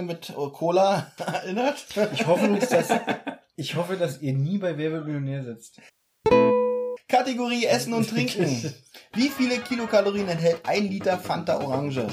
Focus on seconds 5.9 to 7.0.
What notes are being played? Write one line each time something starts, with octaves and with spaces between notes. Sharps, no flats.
A4
B2 A3 C4 E4 B4